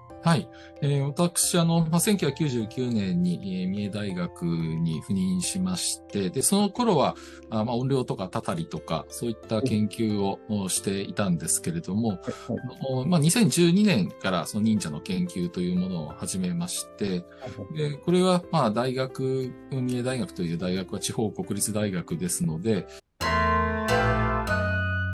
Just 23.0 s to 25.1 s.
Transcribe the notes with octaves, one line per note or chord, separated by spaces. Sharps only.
E2 A3 A#4 C6 G#6 B6
A#1 A2 F4 G4 A4 B4
F#2 D#5 F#6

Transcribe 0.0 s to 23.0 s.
はい。えー私、あの、まあ、1999年に、えー三重大学に赴任しまして、で、その頃は、あまあ、音量とかたたりとか、そういった研究をおしていたんですけれども、はい。おまあ、2012年からその忍者の研究というものを始めまして、で、これは、まあ、大学、三重大学という大学は地方国立大学ですので、